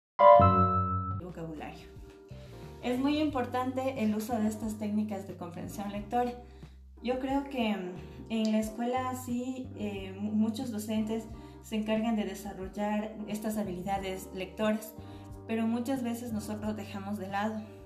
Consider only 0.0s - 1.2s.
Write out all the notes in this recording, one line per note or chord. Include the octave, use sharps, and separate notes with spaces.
D5 F5 B5 C6
F#2 E6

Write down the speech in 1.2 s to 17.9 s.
vocabulario. Es muy importante el uso de estas técnicas de comprensión lectora. Yo creo que mm, en la escuela sí eh, muchos docentes se encargan de desarrollar estas habilidades lectoras, pero muchas veces nosotros dejamos de lado.